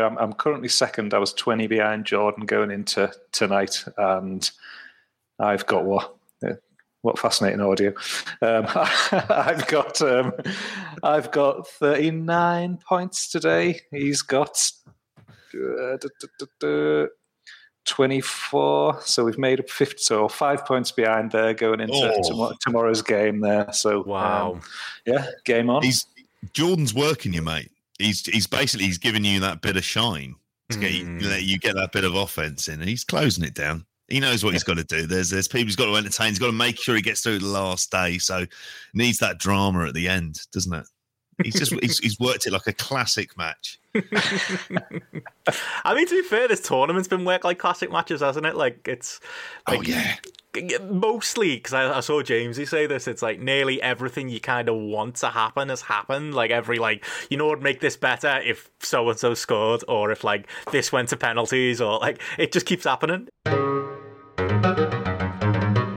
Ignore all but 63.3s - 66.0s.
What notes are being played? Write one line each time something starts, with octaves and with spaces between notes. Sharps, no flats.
D#3
C#3
F#2
G#2
F#3
D#3
B2
F#2
F#2
G#2
F#2
G#2
B2